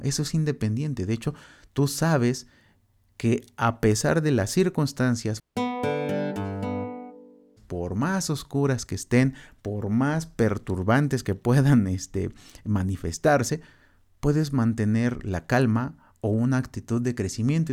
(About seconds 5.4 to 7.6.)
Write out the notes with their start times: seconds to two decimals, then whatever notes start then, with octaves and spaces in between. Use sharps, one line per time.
5.57 B3
5.83 D3
6.09 G3
6.36 G2
6.63 B3